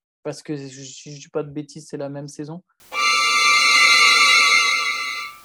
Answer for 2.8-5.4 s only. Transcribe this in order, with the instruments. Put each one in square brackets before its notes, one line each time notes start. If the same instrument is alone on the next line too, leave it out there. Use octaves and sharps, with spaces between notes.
[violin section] D6 E6 F6 C7 C#7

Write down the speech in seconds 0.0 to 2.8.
parce que je ne dis pas de bêtises, c'est la même saison.